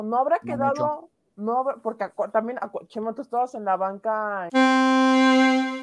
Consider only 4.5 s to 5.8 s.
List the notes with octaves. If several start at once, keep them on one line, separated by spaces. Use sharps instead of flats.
C4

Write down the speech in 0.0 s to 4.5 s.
no habrá No quedado, no habrá- porque acu- también, acu- Chema, tú estabas en la banca